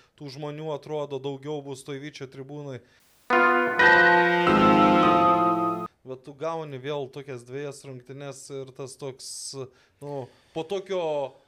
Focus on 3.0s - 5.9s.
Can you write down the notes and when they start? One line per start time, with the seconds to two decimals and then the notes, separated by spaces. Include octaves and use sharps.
3.30 B3 F4
3.79 F3 B4 A5 G6 A#6
4.47 G#1 E6
5.03 A2 D#6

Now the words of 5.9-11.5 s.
bet tu gauni vėl tokias dviejas rungtynes ir tas toks, nu, po tokio